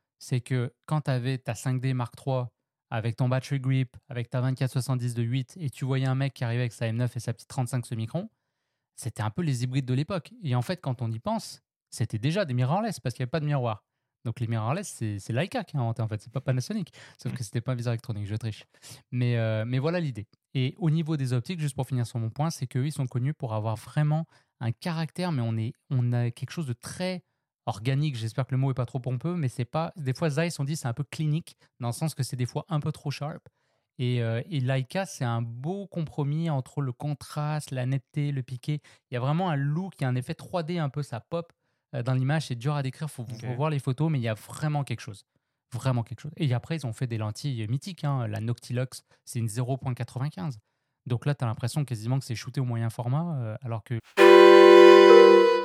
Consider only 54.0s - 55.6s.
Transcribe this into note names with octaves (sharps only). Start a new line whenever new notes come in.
G3 F4 B4
A#4